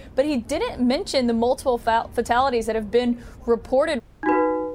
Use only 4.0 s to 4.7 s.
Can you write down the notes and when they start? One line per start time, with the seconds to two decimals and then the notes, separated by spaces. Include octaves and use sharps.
4.23 D#4
4.26 F#4
4.29 B4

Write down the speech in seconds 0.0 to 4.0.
But he didn't mention the multiple fatalities that have been reported